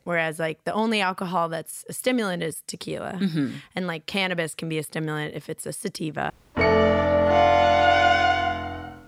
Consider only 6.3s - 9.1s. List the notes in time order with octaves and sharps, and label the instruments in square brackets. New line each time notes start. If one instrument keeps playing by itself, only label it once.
[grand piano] F1 A3 C#7 [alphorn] D4 [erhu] D5
[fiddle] F4 [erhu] F#5